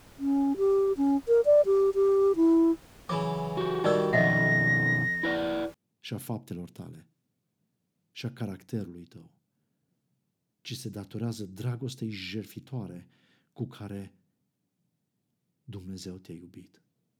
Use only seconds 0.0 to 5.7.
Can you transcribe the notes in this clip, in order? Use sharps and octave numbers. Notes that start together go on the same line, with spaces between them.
C#4
G4
C#4
A#4
D5
G4
G4
E4
C#3 E3 F#3 D6
F#4 G4
D#3 G3 D#4 A4 D5 E6
F2 B2 D#3 D#5 E5 F#5 A#6
E4 B4 D5